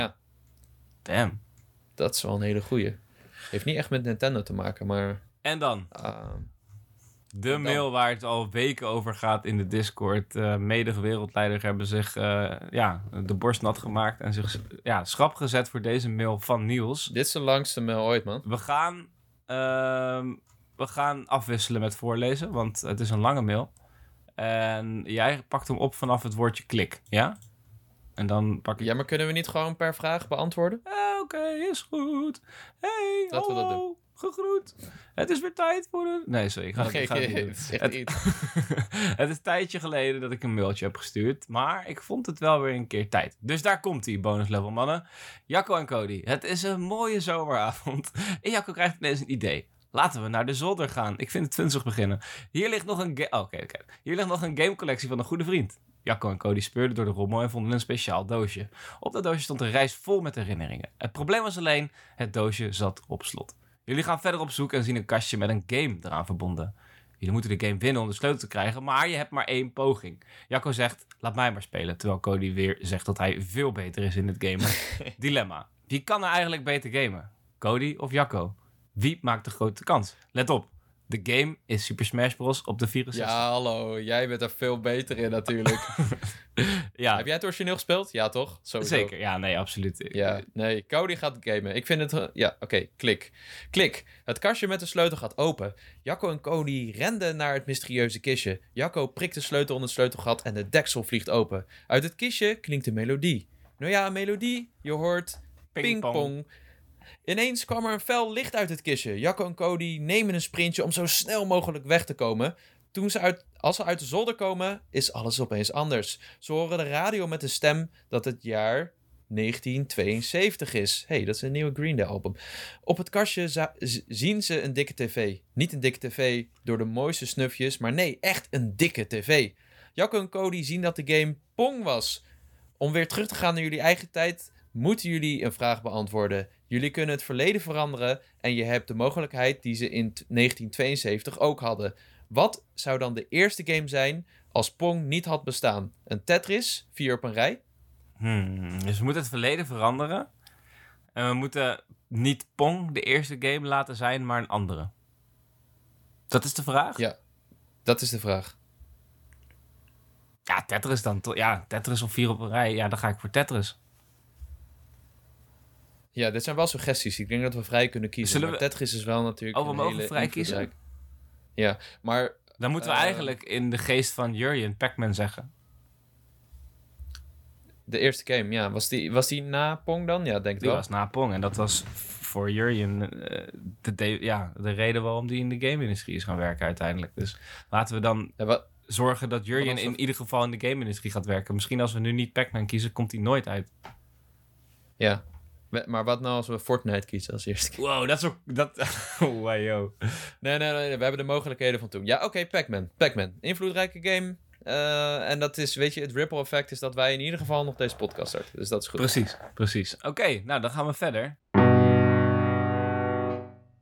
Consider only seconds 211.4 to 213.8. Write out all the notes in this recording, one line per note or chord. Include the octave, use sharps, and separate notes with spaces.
G2 B2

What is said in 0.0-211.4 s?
Ja. Damn. Dat is wel een hele goeie. Heeft niet echt met Nintendo te maken, maar... En dan? Uh, de mail waar het al weken over gaat in de Discord. Uh, medige wereldleider hebben zich uh, ja, de borst nat gemaakt en zich ja, schrap gezet voor deze mail van Niels. Dit is de langste mail ooit, man. We gaan, uh, we gaan afwisselen met voorlezen, want het is een lange mail. En jij pakt hem op vanaf het woordje klik, ja? En dan pak ik... Ja, maar kunnen we niet gewoon per vraag beantwoorden? Eh, oké, okay, is goed. Hey, Laten hallo. we dat doen gegroet. Het is weer tijd voor een... Nee, sorry, ik ga, het, ik ga het niet doen. Het, het is een tijdje geleden dat ik een mailtje heb gestuurd, maar ik vond het wel weer een keer tijd. Dus daar komt die bonus level, mannen. Jacco en Cody, het is een mooie zomeravond. En Jacco krijgt ineens een idee. Laten we naar de zolder gaan. Ik vind het funzig beginnen. Hier ligt nog een, oh, okay, okay. Hier ligt nog een gamecollectie van een goede vriend. Jacco en Cody speurden door de rommel en vonden een speciaal doosje. Op dat doosje stond een reis vol met herinneringen. Het probleem was alleen, het doosje zat op slot. Jullie gaan verder op zoek en zien een kastje met een game eraan verbonden. Jullie moeten de game winnen om de sleutel te krijgen, maar je hebt maar één poging. Jacco zegt, laat mij maar spelen. Terwijl Cody weer zegt dat hij veel beter is in het gamen. Dilemma. Wie kan er eigenlijk beter gamen? Cody of Jacco? Wie maakt de grote kans? Let op. De game is Super Smash Bros. op de 64. Ja, hallo. Jij bent er veel beter in natuurlijk. ja. Heb jij het origineel gespeeld? Ja, toch? Sowieso. Zeker. Ja, nee, absoluut. Ja, nee. Cody gaat gamen. Ik vind het... Ja, oké. Klik. Klik. Het kastje met de sleutel gaat open. Jacco en Cody renden naar het mysterieuze kistje. Jacco prikt de sleutel onder het sleutelgat en de deksel vliegt open. Uit het kistje klinkt een melodie. Nou ja, een melodie. Je hoort... Ping-pong. Ping Ineens kwam er een fel licht uit het kistje. Jacco en Cody nemen een sprintje om zo snel mogelijk weg te komen. Toen ze uit, als ze uit de zolder komen, is alles opeens anders. Ze horen de radio met de stem dat het jaar 1972 is. hey, dat is een nieuwe Green Day album. Op het kastje zien ze een dikke tv. Niet een dikke tv door de mooiste snufjes, maar nee, echt een dikke tv. Jacco en Cody zien dat de game Pong was. Om weer terug te gaan naar jullie eigen tijd, moeten jullie een vraag beantwoorden. Jullie kunnen het verleden veranderen en je hebt de mogelijkheid die ze in 1972 ook hadden. Wat zou dan de eerste game zijn als Pong niet had bestaan? Een Tetris, vier op een rij? Hmm, dus we moeten het verleden veranderen. En we moeten niet Pong de eerste game laten zijn, maar een andere. Dat is de vraag? Ja, dat is de vraag. Ja, Tetris dan. Ja, Tetris of vier op een rij. Ja, dan ga ik voor Tetris. Ja, dit zijn wel suggesties. Ik denk dat we vrij kunnen kiezen. Zullen maar we... Tetris is wel natuurlijk. Oh, we mogen vrij kiezen. Ja, maar. Dan moeten we uh, eigenlijk in de geest van Jurjen Pac-Man zeggen. De eerste game, ja. Was die, was die na Pong dan? Ja, denk ik die wel. was na Pong. En dat was voor Jurjen uh, de, ja, de reden waarom die in de game-industrie is gaan werken uiteindelijk. Dus laten we dan ja, wat, zorgen dat Jurjen in ieder geval in de game-industrie gaat werken. Misschien als we nu niet Pac-Man kiezen, komt hij nooit uit. Ja, maar wat nou als we Fortnite kiezen als eerste? Wow, dat is ook... Dat, oh, wow, yo. Nee, nee, nee, we hebben de mogelijkheden van toen. Ja, oké, okay, Pac-Man. Pac-Man. Invloedrijke game. Uh, en dat is, weet je, het ripple effect is dat wij in ieder geval nog deze podcast starten. Dus dat is goed. Precies, precies. Oké, nou dan gaan we verder.